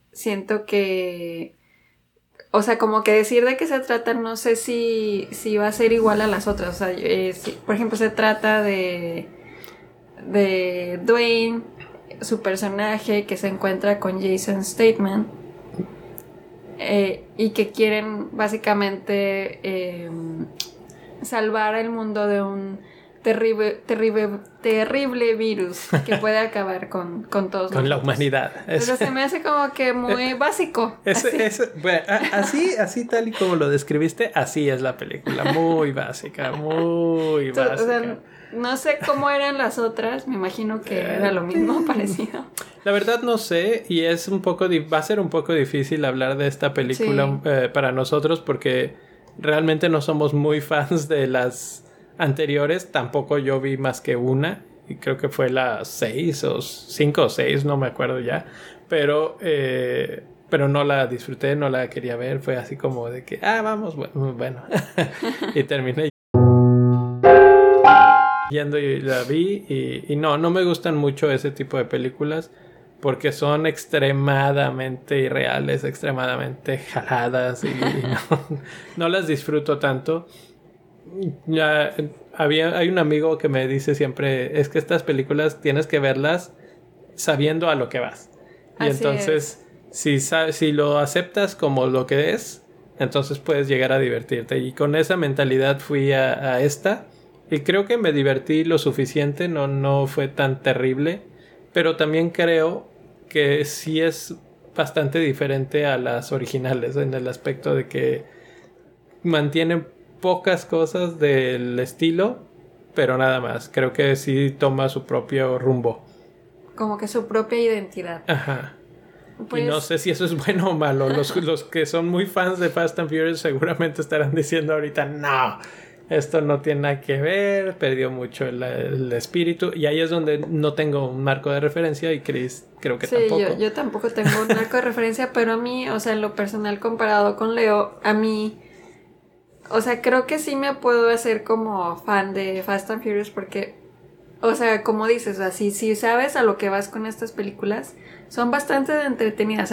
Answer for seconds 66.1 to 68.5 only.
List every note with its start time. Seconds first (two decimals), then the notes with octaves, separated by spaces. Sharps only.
66.34 B2
67.23 G4 G#4 C5 F5 G#5
67.84 G5 G#5 C6 F6